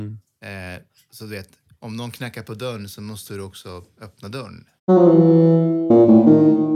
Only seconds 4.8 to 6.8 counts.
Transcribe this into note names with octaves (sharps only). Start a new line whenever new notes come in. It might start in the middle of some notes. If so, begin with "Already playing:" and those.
F#3
F3
E3
A#2
A2
D#3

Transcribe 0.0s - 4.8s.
Eh, så du vet, om någon knackar på dörren så måste du också öppna dörren.